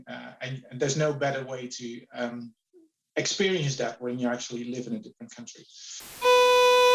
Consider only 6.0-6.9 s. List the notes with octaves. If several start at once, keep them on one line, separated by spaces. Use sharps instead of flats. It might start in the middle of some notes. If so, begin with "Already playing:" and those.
B4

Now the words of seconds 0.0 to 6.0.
Uh, and, and, there's no better way to um, experience that when you actually live in a different country.